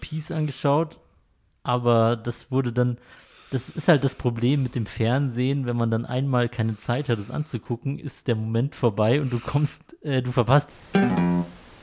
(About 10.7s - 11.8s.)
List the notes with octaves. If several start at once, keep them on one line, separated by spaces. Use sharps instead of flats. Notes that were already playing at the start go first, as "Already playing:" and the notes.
G3
B2
F#2
F2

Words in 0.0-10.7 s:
Piece angeschaut, aber das wurde dann, das ist halt das Problem mit dem Fernsehen, wenn man dann einmal keine Zeit hat, es anzugucken, ist der Moment vorbei und du kommst, äh, du verpasst